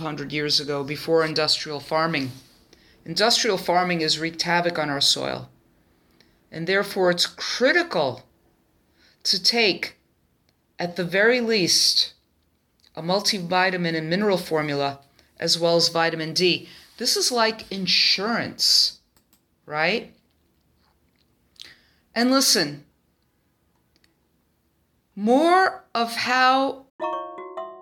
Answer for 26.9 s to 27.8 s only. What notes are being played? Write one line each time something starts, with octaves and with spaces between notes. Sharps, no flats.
E4 F4 D#5 F5 A#5 C#6
C#5 C#6
F#4
E5 F#5 C6 D#6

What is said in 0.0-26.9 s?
hundred years ago before industrial farming. Industrial farming has wreaked havoc on our soil, and therefore it's critical to take, at the very least, a multivitamin and mineral formula, as well as vitamin D. This is like insurance, right? And listen, more of how,